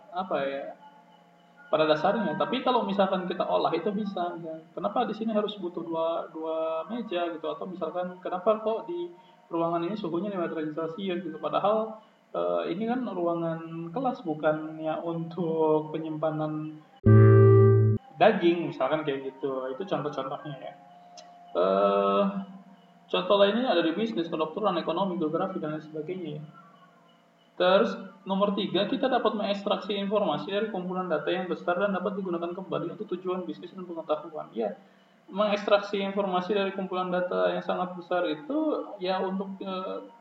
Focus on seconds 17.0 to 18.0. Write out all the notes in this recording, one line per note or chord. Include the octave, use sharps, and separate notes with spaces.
A2 G4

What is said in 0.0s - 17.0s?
apa ya pada dasarnya. Tapi kalau misalkan kita olah itu bisa ya. kenapa di sini harus butuh dua dua meja gitu? Atau misalkan kenapa kok di ruangan ini suhunya 5 derajat celcius gitu? Padahal uh, ini kan ruangan kelas bukannya untuk penyimpanan